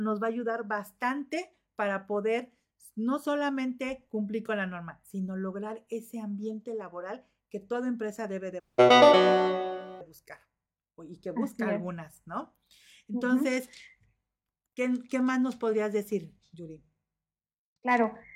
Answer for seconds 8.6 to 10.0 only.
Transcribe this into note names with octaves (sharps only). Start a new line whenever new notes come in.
B2
B3
D4
F#3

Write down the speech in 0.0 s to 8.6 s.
nos va a ayudar bastante para poder no solamente cumplir con la norma, sino lograr ese ambiente laboral que toda empresa debe de